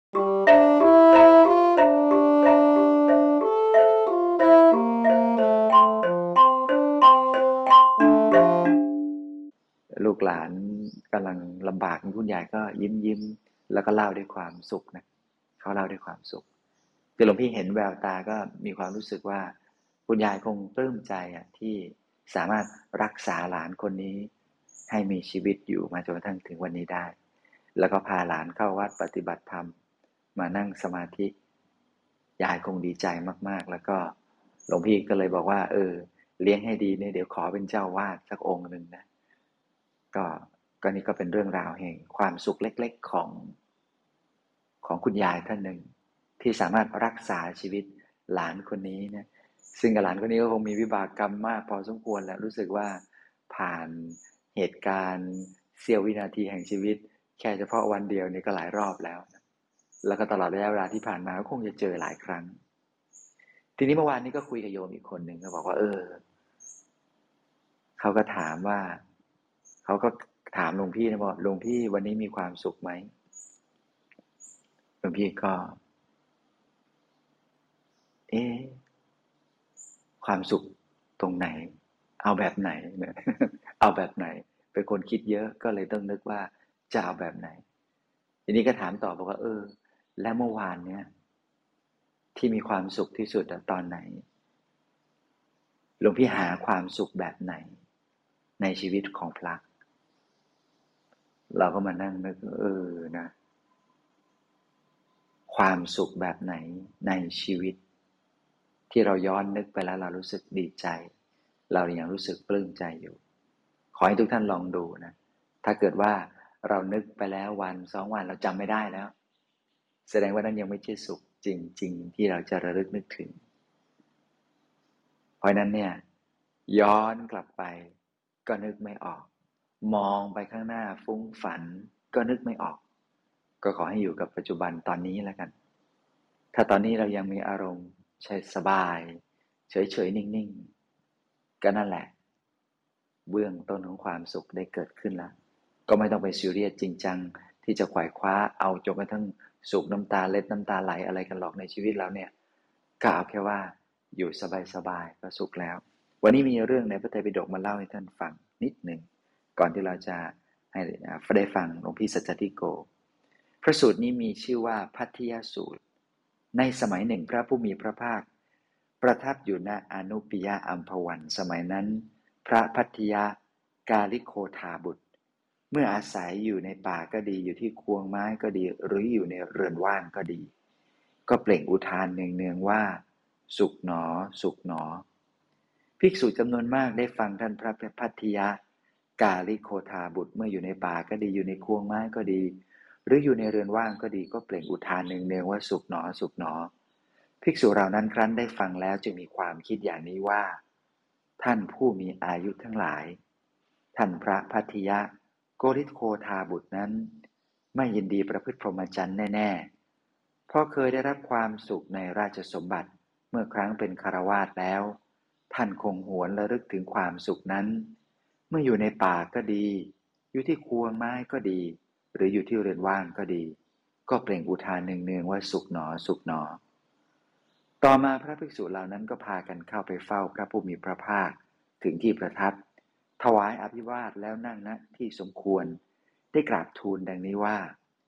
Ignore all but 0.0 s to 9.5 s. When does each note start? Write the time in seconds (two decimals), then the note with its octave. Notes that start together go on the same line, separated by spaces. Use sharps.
0.14 G3 G4
0.47 D4 C5 E5 A#5
0.80 E4 G4
1.13 C5 E5 A#5
1.45 F4 G4
1.77 D4 C5 E5 A#5
2.11 G4
2.43 C5 E5 A#5
2.76 G4
3.08 C5 E5
3.41 G4 A4
3.74 C5 E5
4.07 F4 G4
4.39 E4 C5 E5
4.72 A#3 G4
5.04 E5
5.10 C5
5.37 A3 C5
5.70 A3 G5 C6
6.03 F3 C5
6.36 C4 G5 C6
6.68 D4 C5
7.02 C4 G5 C6
7.34 C5
7.67 G5 C6
7.99 A3 D4
8.32 F3 G4 C5 E5
8.65 D4